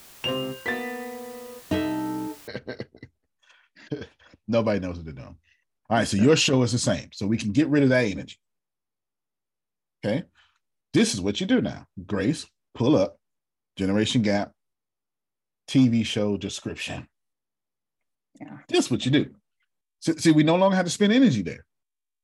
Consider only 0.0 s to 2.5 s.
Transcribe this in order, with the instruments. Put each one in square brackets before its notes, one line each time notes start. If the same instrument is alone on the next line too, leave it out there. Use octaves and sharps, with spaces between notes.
[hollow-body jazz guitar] C#2 C3 [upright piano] C5 F7
[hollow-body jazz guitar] A#3 B3 [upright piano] A6 B6
[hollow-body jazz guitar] C2 E5 [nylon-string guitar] D#4 A4